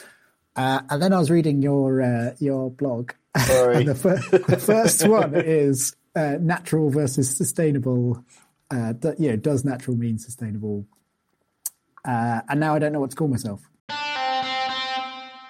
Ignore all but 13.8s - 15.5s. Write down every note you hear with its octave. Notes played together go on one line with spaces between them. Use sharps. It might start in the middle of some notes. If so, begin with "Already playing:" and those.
D4
C4
C4
C4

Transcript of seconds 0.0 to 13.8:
Uh, and then I was reading your uh, your blog. Sorry. the, fir- the first one is uh, natural versus sustainable. Uh, do, you know, does natural mean sustainable? Uh, and now I don't know what to call myself.